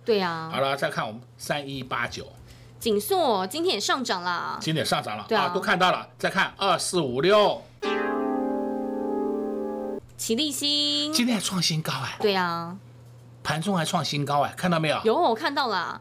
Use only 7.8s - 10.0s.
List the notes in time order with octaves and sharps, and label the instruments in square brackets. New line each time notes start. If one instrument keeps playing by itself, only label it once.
[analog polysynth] A3 C4 D4 G4 G#4